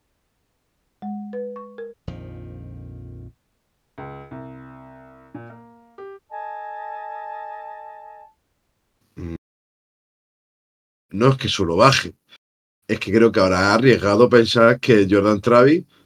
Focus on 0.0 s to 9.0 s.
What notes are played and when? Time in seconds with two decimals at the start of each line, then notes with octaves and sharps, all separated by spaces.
1.02 G#3
1.33 B4
1.56 C#6
1.78 A#4
2.07 A#1 F2 D#3 F3
3.98 C#2
4.31 C2
5.34 A#2
5.50 A#3
5.98 G4
6.29 A4 D#5 G#5 A5